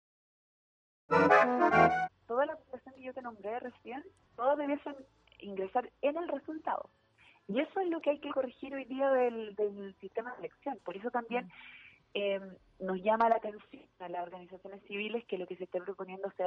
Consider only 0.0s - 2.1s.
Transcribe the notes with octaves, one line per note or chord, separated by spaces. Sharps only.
F#2 E3 D4 A#4 B4 E6
G#4 C5 D5 E5 F#5 G#5
B3
A3 D#4 F4
E2 G#3 A3 F#4 F5 G5
F#5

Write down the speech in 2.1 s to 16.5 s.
toda la población que yo te nombré recién, todos debiesen ingresar en el resultado. Y eso es lo que hay que corregir hoy día del, del sistema de elección. Por eso también eh, nos llama la atención a las organizaciones civiles que lo que se esté proponiendo sea